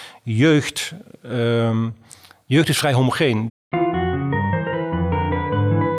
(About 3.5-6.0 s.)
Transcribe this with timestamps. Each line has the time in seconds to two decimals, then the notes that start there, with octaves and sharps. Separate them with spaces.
3.73 E3 F4
3.93 F2 F#4
4.13 C#3
4.32 G2 A#4
4.53 E3 C5
4.67 A#4
4.73 E3 B4
4.92 F2 B4
5.12 D3 A#4
5.31 D3 B4
5.52 G#2 B4
5.71 E3
5.81 B4